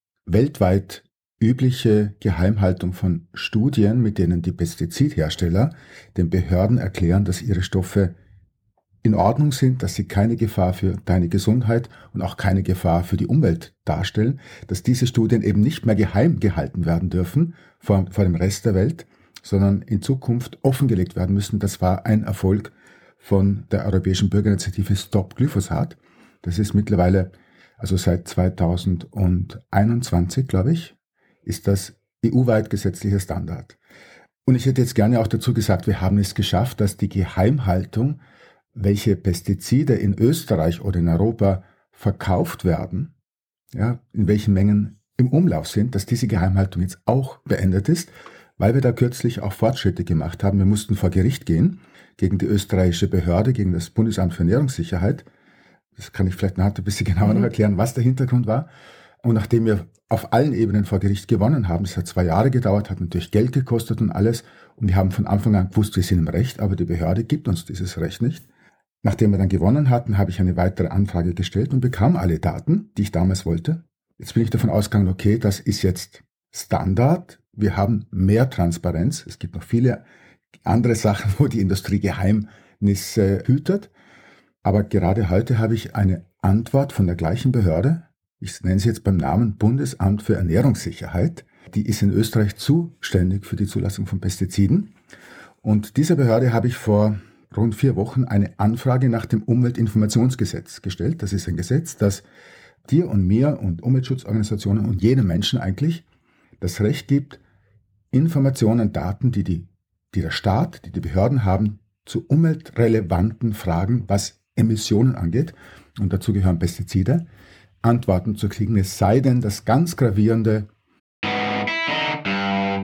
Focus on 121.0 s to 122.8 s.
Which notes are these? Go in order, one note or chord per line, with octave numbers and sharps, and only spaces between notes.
G#2 B3
E4
D3 D#4
G2